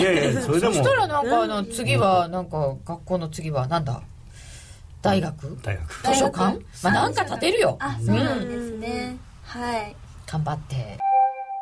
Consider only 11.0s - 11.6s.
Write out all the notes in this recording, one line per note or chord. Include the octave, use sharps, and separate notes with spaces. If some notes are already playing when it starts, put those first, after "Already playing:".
Already playing: G5
C5